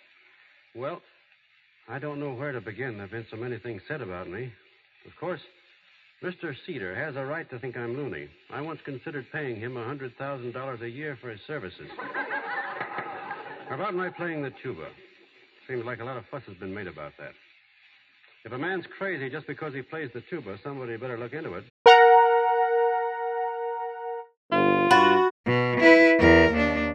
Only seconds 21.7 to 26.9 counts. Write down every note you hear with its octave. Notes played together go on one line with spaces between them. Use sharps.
A#4 F#5 A#5
G1 F4
G2 F#4 B5 A6
B2
E4 B4
E2 A#4
D#2 D4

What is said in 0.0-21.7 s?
Well, I don't know where to begin. There have been so many things said about me. Of course, Mr. Cedar has a right to think I'm loony. I once considered paying him a $100,000 a year for his services. about my playing the tuba. Seems like a lot of fuss has been made about that. If a man's crazy just because he plays the tuba, somebody better look into it